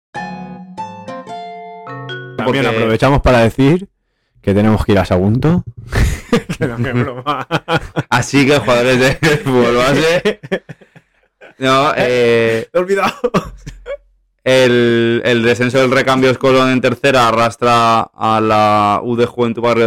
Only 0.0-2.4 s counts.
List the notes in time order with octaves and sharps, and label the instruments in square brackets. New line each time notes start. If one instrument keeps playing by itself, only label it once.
[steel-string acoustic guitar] D2 B3 G#5 [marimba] F3 F#3
[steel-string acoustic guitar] G#2 A5
A#3 C4
A4 F5
[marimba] C3 C#4 A#4
F#4